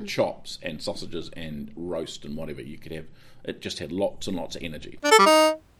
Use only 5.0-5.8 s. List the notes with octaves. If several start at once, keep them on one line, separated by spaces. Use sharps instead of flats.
D4
A4
G3
D#4